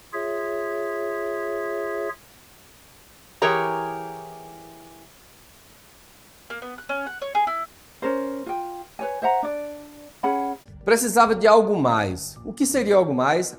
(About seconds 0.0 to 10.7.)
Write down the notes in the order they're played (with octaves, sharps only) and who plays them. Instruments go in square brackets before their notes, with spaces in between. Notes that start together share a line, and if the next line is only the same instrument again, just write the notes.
[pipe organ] F4 G#4 C#5 E5
[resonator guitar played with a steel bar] E3 G4 G#4 A#4 C#5 A#5
[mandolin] A#3
B3
F#6
C#4
F#5
C#5
G#4
E4
[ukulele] C#4 A#4 C5
F4 G5
B4 C#5 G#5
C5 E5 F#5 A#5
D4 D5
C#4 G#4 F#5 B5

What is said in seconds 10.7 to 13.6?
precisava de algo mais. O que seria algo mais?